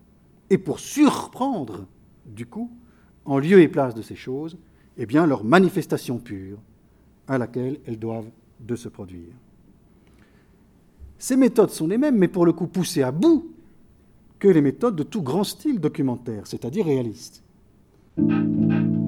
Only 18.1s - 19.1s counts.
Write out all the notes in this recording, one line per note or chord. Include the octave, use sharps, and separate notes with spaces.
A2 E3 D4
A2 E3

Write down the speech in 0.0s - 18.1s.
Et pour surprendre, du coup, en lieu et place de ces choses, eh bien, leur manifestation pure à laquelle elles doivent de se produire. Ces méthodes sont les mêmes, mais pour le coup poussées à bout que les méthodes de tout grand style documentaire, c'est-à-dire réaliste.